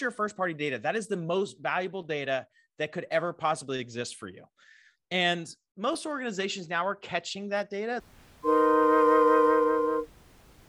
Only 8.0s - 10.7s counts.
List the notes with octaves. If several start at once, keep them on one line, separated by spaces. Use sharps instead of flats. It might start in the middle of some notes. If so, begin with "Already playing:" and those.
D#4 A#4 B4 C6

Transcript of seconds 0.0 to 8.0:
your first party data. That is the most valuable data that could ever possibly exist for you. And most organizations now are catching that data.